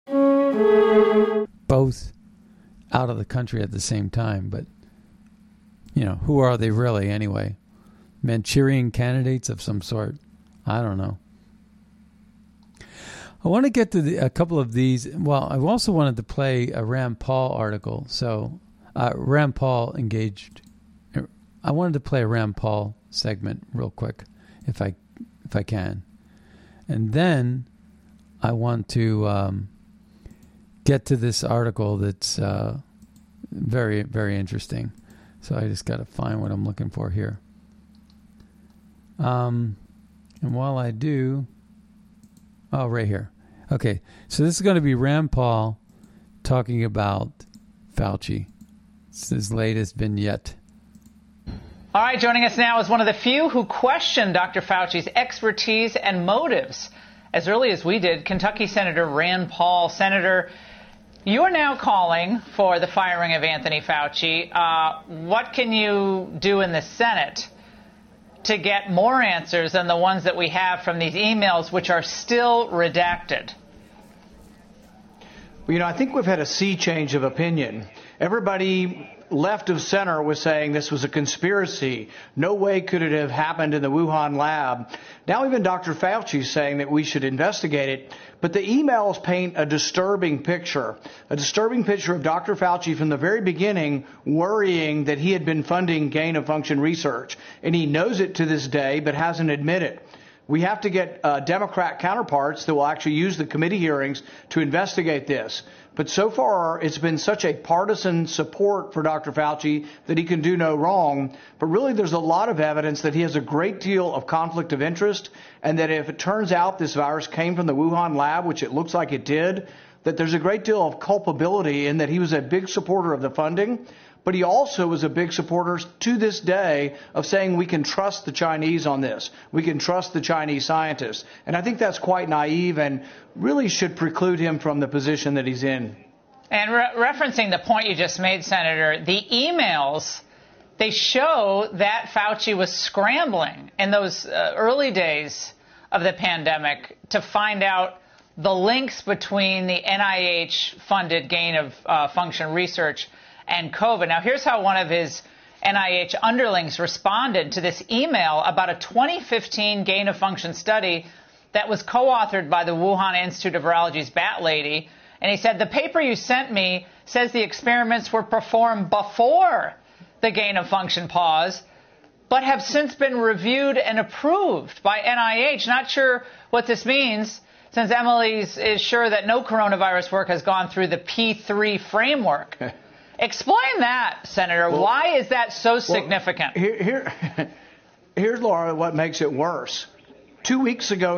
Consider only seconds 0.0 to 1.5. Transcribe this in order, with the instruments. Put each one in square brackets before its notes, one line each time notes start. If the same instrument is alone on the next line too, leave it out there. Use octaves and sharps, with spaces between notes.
[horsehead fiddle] C#4
A3 G#4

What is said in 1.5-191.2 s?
both out of the country at the same time, but you know who are they really anyway? Manchurian candidates of some sort. I don't know. I want to get to the, a couple of these. Well, I also wanted to play a Rand Paul article. So, uh, Rand Paul engaged. I wanted to play a Rand Paul segment real quick, if I if I can, and then I want to um, get to this article that's uh, very very interesting. So I just got to find what I'm looking for here. Um, and while I do, oh, right here. Okay, so this is going to be Rand Paul talking about Fauci. It's his latest vignette. All right, joining us now is one of the few who questioned Dr. Fauci's expertise and motives. As early as we did, Kentucky Senator Rand Paul. Senator, you are now calling for the firing of Anthony Fauci. Uh, what can you do in the Senate to get more answers than the ones that we have from these emails, which are still redacted? Well, you know, I think we've had a sea change of opinion. Everybody left of center was saying this was a conspiracy. No way could it have happened in the Wuhan lab. Now even Dr. Fauci is saying that we should investigate it. But the emails paint a disturbing picture. A disturbing picture of Dr. Fauci from the very beginning worrying that he had been funding gain of function research. And he knows it to this day, but hasn't admitted. We have to get uh, Democrat counterparts that will actually use the committee hearings to investigate this. But so far, it's been such a partisan support for Dr. Fauci that he can do no wrong. But really, there's a lot of evidence that he has a great deal of conflict of interest, and that if it turns out this virus came from the Wuhan lab, which it looks like it did, that there's a great deal of culpability in that he was a big supporter of the funding but he also was a big supporter to this day of saying we can trust the Chinese on this. We can trust the Chinese scientists. And I think that's quite naive and really should preclude him from the position that he's in. And re- referencing the point you just made, Senator, the emails they show that Fauci was scrambling in those uh, early days of the pandemic to find out the links between the NIH funded gain of uh, function research and COVID. Now, here's how one of his NIH underlings responded to this email about a 2015 gain of function study that was co authored by the Wuhan Institute of Virology's Bat Lady. And he said, The paper you sent me says the experiments were performed before the gain of function pause, but have since been reviewed and approved by NIH. Not sure what this means, since Emily is sure that no coronavirus work has gone through the P3 framework. Explain that, Senator. Well, Why is that so significant? Well, here, here, here's Laura. What makes it worse? Two weeks ago